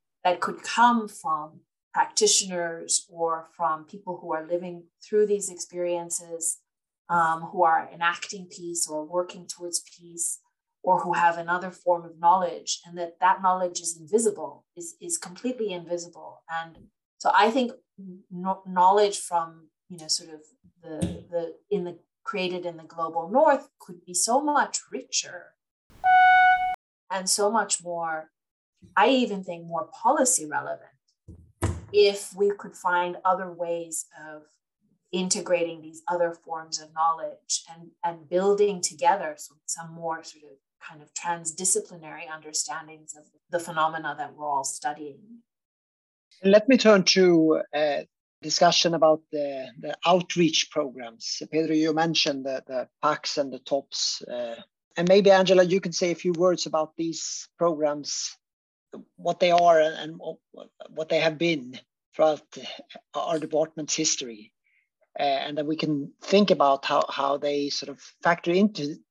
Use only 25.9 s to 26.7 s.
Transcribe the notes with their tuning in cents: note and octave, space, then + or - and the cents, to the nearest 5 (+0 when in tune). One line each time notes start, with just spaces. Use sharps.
F#5 -5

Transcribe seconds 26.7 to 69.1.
and so much more i even think more policy relevant if we could find other ways of integrating these other forms of knowledge and, and building together some, some more sort of kind of transdisciplinary understandings of the phenomena that we're all studying. Let me turn to a discussion about the, the outreach programs. Pedro, you mentioned the, the PACs and the TOPS. Uh, and maybe, Angela, you can say a few words about these programs what they are and what they have been throughout our department's history. Uh, and then we can think about how, how they sort of factor into